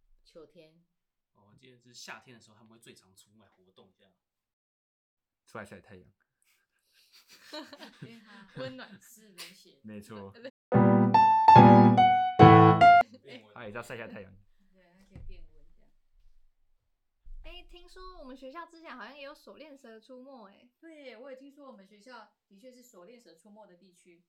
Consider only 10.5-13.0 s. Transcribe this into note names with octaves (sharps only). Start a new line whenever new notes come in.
A#2 G3 B3
A5
A5
A#2 G3 B3 G#5
F#5
A2 E3 A3 F#5
F5